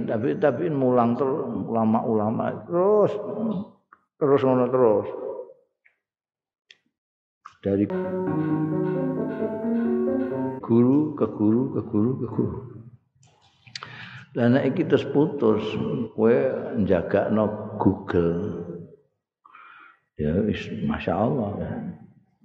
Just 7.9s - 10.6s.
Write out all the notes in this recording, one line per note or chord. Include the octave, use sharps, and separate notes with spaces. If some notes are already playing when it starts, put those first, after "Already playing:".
Already playing: F#3
F#3
D#3
D#3
F#3
C4
A3
A3
A#3
F#4
C4
C3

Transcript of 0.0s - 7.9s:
tabiin, tabiin mulang terus ulama-ulama terus terus ngono terus. Dari